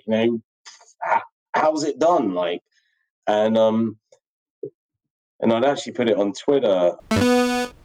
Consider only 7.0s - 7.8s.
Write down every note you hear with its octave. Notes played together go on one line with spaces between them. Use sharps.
A3
G2
B3